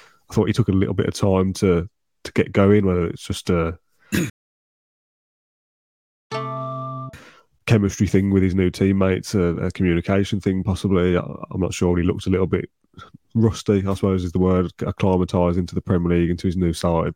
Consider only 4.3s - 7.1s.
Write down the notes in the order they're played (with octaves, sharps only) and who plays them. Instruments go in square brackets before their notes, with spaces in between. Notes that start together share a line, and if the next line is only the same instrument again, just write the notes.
[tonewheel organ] C3 [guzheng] A3 A4 [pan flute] D6